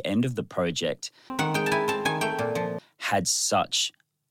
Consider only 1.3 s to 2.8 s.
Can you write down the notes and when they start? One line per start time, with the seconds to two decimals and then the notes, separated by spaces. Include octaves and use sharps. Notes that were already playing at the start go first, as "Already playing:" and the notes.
Already playing: C4
1.39 D#3 F#5
1.54 G#3 G5
1.66 A5
1.71 E4 G#5
1.88 C4 A5
2.05 D#3 G#5
2.21 A3 G5
2.39 A#2
2.55 F3